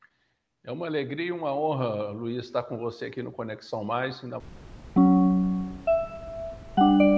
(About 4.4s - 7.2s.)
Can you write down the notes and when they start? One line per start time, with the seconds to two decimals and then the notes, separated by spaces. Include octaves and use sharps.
4.96 F#3 C#4
5.87 E5
6.77 G3 D4 F#5
7.00 D5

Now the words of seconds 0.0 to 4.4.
É uma alegria e uma honra, Luiz, estar com você aqui no Conexão Mais, ainda